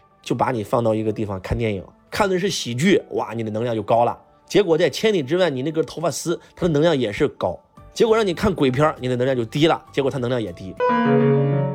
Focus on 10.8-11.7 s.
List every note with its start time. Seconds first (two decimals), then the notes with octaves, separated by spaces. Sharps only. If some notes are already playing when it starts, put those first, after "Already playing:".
Already playing: B4
10.89 A#3
11.05 C#3
11.20 C#3
11.36 D4
11.52 F#3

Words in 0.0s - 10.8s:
就把你放到一个地方看电影，看的是喜剧，哇，你的能量就高了。结果在千里之外，你那根头发丝它的能量也是高。结果让你看鬼片，你的能量就低了，结果它能量也低。